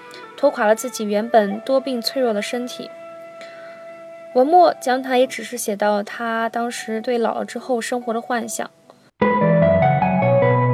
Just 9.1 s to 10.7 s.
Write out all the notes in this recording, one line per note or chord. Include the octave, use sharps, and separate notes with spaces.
G#3 B4
E3 D5
F#2 E5
C#3 F#5
F#3 G#5
B2 C#5
B2 B4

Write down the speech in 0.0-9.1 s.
拖垮了自己原本多病脆弱的身体。文末蒋坦也只是写到他当时对老了之后生活的幻想。